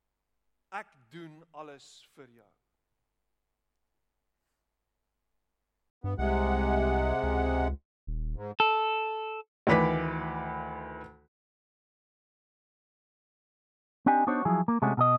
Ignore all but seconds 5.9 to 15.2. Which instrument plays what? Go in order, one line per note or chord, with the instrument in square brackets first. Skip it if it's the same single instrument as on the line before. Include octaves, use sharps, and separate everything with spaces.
[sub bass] G2 [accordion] B3
[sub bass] C2 [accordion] C3 G#3 F#5
[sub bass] C#2
D#1
[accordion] G#2
[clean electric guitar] A4
[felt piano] D2 D#3 E3 B4 D6 B6
[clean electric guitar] C4 D4 D#4 G4 G#5
B3 D4 D#4 F#4 C5 C#5
F3 F#3 E4 G#4
A#3
C3 G#3 A3 C#4 F#4
B2 A4 D#5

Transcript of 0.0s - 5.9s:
Ek doen alles vir jou.